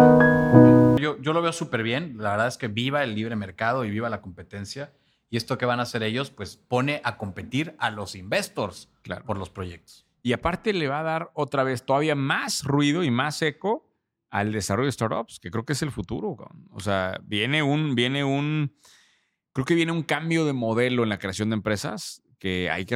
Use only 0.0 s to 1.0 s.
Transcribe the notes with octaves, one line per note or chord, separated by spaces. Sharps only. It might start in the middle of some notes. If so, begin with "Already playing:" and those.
Already playing: D#3 B3 D#4 F#5
G#6
B2 B3 D#4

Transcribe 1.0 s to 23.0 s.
Yo, yo lo veo súper bien. La verdad es que viva el libre mercado y viva la competencia. Y esto que van a hacer ellos, pues pone a competir a los investors Claro. por los proyectos. Y aparte le va a dar otra vez todavía más ruido y más eco al desarrollo de startups, que creo que es el futuro. cabrón. O sea, viene un, viene un, creo que viene un cambio de modelo en la creación de empresas que hay que